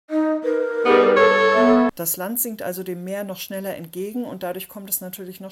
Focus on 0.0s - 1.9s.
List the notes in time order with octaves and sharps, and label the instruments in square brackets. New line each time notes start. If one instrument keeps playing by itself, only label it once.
[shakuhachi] D#4 [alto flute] D#5
[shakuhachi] A#4 [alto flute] B4
[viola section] G3 D#4 G#4 [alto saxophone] B3
[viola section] A4 [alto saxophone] C#5
[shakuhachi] B3 [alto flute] E5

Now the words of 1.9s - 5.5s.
Das Land sinkt also dem Meer noch schneller entgegen und dadurch kommt es natürlich noch